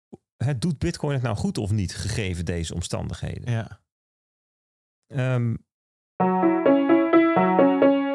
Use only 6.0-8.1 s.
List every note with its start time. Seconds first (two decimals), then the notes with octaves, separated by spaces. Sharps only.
6.20 F#3
6.43 E4
6.66 C#4
6.89 E4
7.13 E4
7.36 F#3
7.59 C#4
7.82 C#4